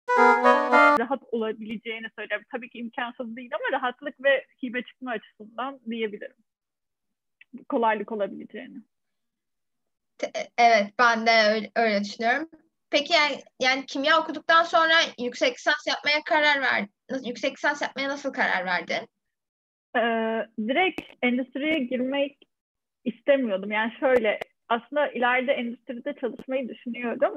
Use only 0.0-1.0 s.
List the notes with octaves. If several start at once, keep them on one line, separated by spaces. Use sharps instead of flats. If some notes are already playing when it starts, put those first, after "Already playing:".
B4
B3 G#4 A#4
B3
C#5 D#5
D4
D4 D#5 F5